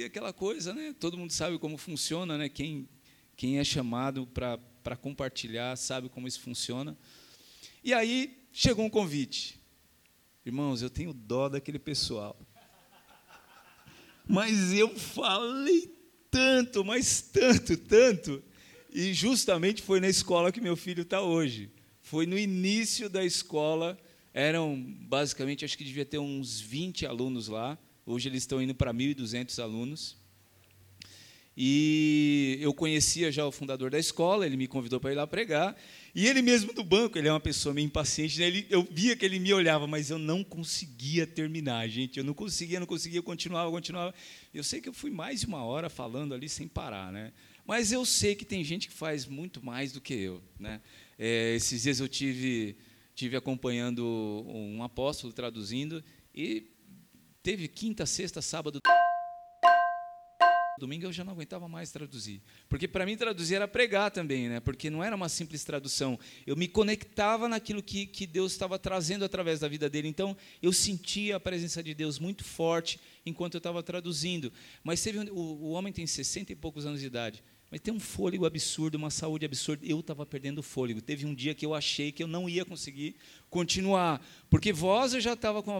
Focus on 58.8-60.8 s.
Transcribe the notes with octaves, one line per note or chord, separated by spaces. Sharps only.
F5 C6 G6
F5 C6 G6
F5 C6 G6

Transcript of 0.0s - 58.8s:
aquela coisa, né? Todo mundo sabe como funciona, né? Quem, quem é chamado para compartilhar sabe como isso funciona. E aí chegou um convite. Irmãos, eu tenho dó daquele pessoal. Mas eu falei tanto, mas tanto, tanto. E justamente foi na escola que meu filho está hoje. Foi no início da escola. Eram, basicamente, acho que devia ter uns 20 alunos lá. Hoje eles estão indo para 1.200 alunos. E eu conhecia já o fundador da escola, ele me convidou para ir lá pregar. E ele mesmo do banco, ele é uma pessoa meio impaciente, né? ele, eu via que ele me olhava, mas eu não conseguia terminar, gente. Eu não conseguia, não conseguia, eu continuava, continuava. Eu sei que eu fui mais de uma hora falando ali sem parar, né? Mas eu sei que tem gente que faz muito mais do que eu, né? É, esses dias eu tive, tive acompanhando um apóstolo traduzindo e teve quinta, sexta, sábado,